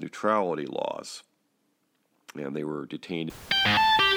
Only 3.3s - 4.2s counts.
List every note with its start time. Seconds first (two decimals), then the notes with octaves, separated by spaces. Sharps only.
3.52 G5
3.66 G#2
3.77 A5
3.99 G4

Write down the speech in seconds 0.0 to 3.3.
neutrality laws. And they were detained